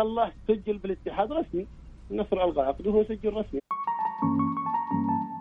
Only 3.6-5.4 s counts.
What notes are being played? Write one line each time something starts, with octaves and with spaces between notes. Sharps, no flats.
C#6
A#5
A5
A#5
G2 E3 A#3 C#4 C#6
C#6
C#6
A5
A#5
G2 E3 G3 A#3 C#4 A#5
A5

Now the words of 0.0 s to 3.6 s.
الله سجل بالاتحاد رسمي. النصر الغى عقده هو سجل رسمي